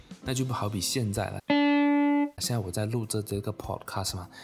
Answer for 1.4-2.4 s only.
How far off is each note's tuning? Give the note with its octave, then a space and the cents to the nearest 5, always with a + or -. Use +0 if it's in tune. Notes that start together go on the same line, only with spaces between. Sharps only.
D4 -30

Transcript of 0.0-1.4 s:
那就不好比现在了。